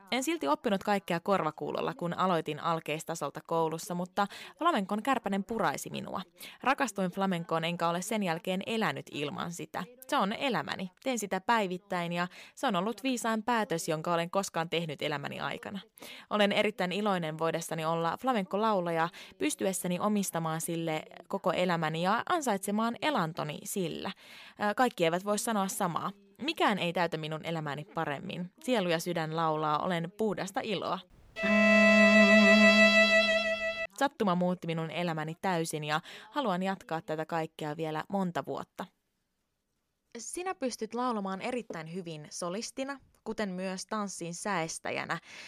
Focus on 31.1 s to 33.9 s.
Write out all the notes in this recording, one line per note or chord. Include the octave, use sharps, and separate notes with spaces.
G#3 E5